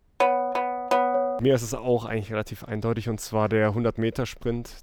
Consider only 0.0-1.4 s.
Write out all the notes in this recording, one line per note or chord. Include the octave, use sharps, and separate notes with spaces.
B3 C#5
B3
B3 C#5
C#5